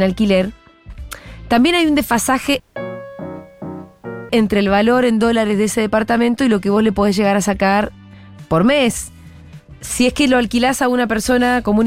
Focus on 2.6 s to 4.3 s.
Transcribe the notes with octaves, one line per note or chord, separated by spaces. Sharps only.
A#2 F#3 C#5
F#2 D#3 F#3
F#2 D#3 F#3
A#2 F#3 A#4